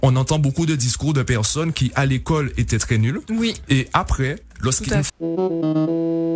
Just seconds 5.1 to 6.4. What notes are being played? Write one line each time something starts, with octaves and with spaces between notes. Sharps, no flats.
E3
F#3
E3
D#3
D#3
E3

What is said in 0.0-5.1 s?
On entend beaucoup de discours de personnes qui, à l'école, étaient très nuls. Oui. Et après, Tout lorsqu'ils, à une fait.